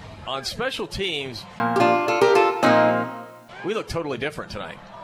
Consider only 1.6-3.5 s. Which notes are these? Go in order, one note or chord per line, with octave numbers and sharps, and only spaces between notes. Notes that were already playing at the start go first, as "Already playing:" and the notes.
Already playing: A#2 F3 A#3
G4
D4 F4
F4 A4
G4 A#4
F4 A4
A#2 F3 A#3 C4 D#4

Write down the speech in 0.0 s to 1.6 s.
On special teams,